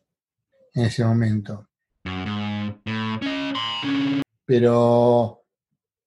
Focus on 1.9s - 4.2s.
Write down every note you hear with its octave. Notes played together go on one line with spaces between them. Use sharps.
F#2
G#2
A2
C#4 D#5
A#5 C6
D3 C#4